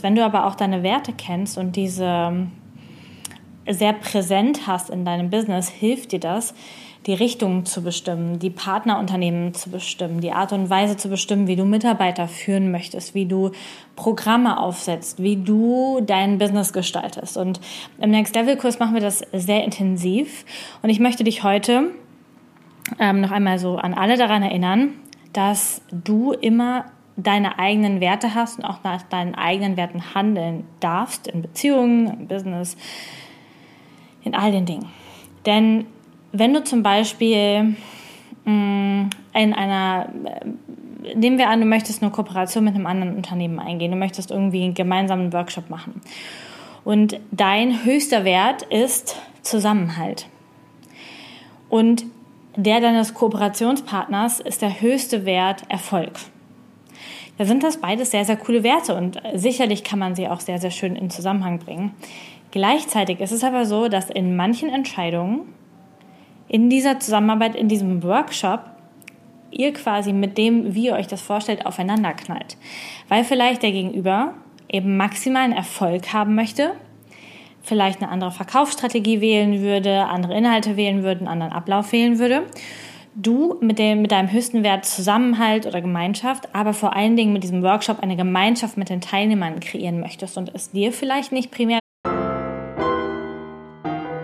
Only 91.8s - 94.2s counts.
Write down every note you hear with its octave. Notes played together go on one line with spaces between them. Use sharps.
C2 F3 A4 E6
D#2 E4 G4 B4 G5 C6
D#3 F5 G5
B4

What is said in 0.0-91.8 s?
Wenn du aber auch deine Werte kennst und diese sehr präsent hast in deinem Business, hilft dir das, die Richtung zu bestimmen, die Partnerunternehmen zu bestimmen, die Art und Weise zu bestimmen, wie du Mitarbeiter führen möchtest, wie du Programme aufsetzt, wie du dein Business gestaltest. Und im Next Level Kurs machen wir das sehr intensiv. Und ich möchte dich heute ähm, noch einmal so an alle daran erinnern, dass du immer deine eigenen Werte hast und auch nach deinen eigenen Werten handeln darfst in Beziehungen, im Business, in all den Dingen. Denn wenn du zum Beispiel mm, in einer, äh, nehmen wir an, du möchtest eine Kooperation mit einem anderen Unternehmen eingehen, du möchtest irgendwie einen gemeinsamen Workshop machen und dein höchster Wert ist Zusammenhalt. Und der deines Kooperationspartners ist der höchste Wert Erfolg. Da sind das beides sehr, sehr coole Werte und sicherlich kann man sie auch sehr, sehr schön in Zusammenhang bringen. Gleichzeitig ist es aber so, dass in manchen Entscheidungen in dieser Zusammenarbeit, in diesem Workshop, ihr quasi mit dem, wie ihr euch das vorstellt, aufeinander knallt. Weil vielleicht der Gegenüber eben maximalen Erfolg haben möchte, vielleicht eine andere Verkaufsstrategie wählen würde, andere Inhalte wählen würde, einen anderen Ablauf wählen würde. Du mit, dem, mit deinem höchsten Wert Zusammenhalt oder Gemeinschaft, aber vor allen Dingen mit diesem Workshop eine Gemeinschaft mit den Teilnehmern kreieren möchtest und es dir vielleicht nicht primär